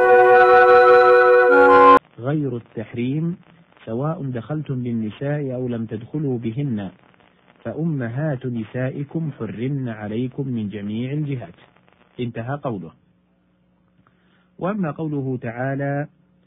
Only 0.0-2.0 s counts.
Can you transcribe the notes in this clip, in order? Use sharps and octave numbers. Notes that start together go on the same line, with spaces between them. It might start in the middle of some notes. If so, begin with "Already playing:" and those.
Already playing: F#4 B4
E6
C#4 F#4 B4 F6
C6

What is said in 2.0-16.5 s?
غير التحريم سواء دخلتم بالنساء أو لم تدخلوا بهن فأمهات نسائكم حرمن عليكم من جميع الجهات. انتهى قوله. وأما قوله تعالى